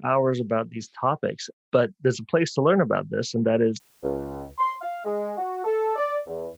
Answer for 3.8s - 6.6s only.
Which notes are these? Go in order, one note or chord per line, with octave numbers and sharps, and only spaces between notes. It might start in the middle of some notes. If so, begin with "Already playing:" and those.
C#2
C6
F5
G#3
F#4
A4
D5
E2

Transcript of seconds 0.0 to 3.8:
hours about these topics but there's a place to learn about this and that is